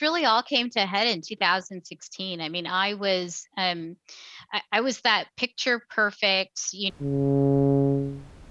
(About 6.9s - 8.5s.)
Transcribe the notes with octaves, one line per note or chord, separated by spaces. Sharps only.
C#3